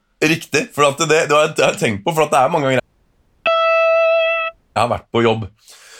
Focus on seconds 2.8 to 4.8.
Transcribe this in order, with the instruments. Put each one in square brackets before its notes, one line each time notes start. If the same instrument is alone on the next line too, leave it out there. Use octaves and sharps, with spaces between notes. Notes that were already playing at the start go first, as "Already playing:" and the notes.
[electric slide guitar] E5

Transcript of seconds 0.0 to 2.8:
Riktig. for at det, det har jeg, det tenkt på, for at det er mange ganger